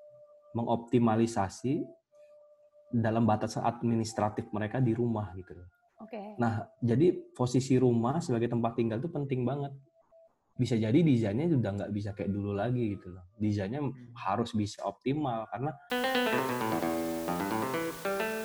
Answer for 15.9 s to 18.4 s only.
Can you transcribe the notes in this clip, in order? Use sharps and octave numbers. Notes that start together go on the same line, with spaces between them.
B3
C4
B3
A3
B2
C3
B2
A2
E2
E2
F2
G2
A2
C3
E3
G3
A3